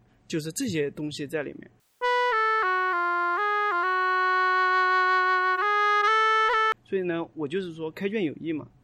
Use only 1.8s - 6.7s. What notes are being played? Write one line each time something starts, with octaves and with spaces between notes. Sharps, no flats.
B4
A4
F#4
F4
G#4
F4
F#4
F#4
G#4
G#4
A4
B4
A4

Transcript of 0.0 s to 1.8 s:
就是这些东西在里面。